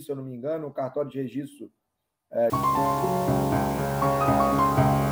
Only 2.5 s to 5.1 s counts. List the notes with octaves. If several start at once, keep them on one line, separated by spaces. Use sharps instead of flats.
C#2 C#6
C6
C#3 A5
C6
F#3
C#2
C#2
C#3
C#3 C#6
D#6
C#2
C#6
C#3
C6
C#2